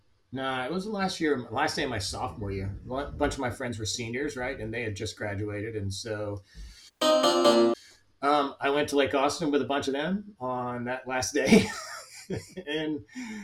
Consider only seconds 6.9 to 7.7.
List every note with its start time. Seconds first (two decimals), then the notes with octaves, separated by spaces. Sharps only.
7.02 C4 D#4
7.23 C4 D4 F4
7.45 A#2 D4 F4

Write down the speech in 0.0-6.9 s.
no, it was the last year, last day of my sophomore year. A bunch of my friends were seniors, right? And they had just graduated. And so